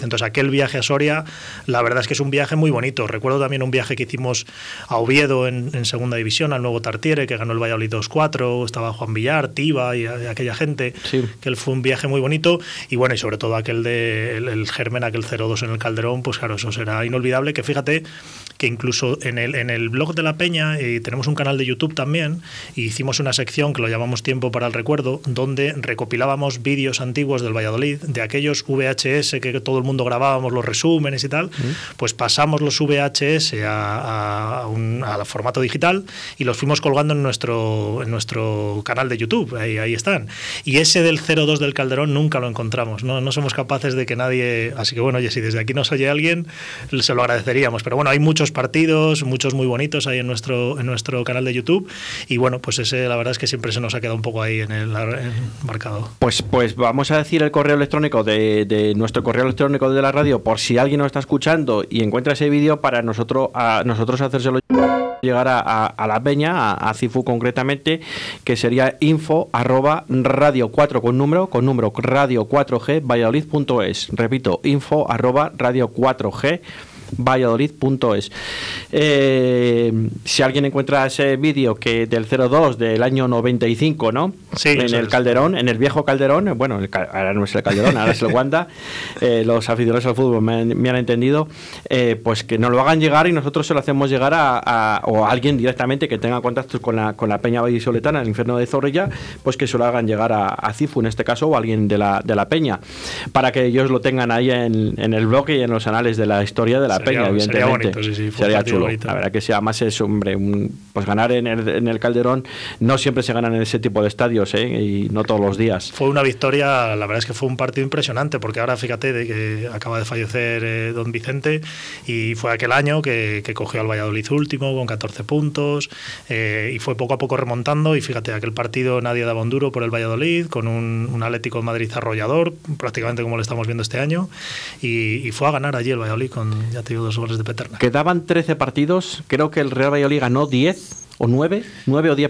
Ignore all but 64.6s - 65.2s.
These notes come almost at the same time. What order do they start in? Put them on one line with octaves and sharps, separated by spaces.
C4 B4 C#5 F5